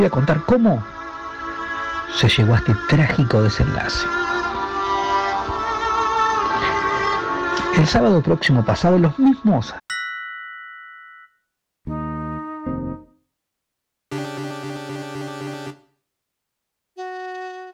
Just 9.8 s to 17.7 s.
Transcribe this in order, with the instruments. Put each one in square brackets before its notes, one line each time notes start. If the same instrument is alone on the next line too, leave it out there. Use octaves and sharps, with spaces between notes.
[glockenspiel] E6 F#6 A#6 B6 F#7
[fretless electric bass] D#2 [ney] D#4
[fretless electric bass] F1 D#2 C4
[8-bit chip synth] C#3 D4 G4
[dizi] F#4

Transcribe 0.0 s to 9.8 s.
a contar cómo se llegó a este trágico desenlace. El sábado próximo pasado los mismos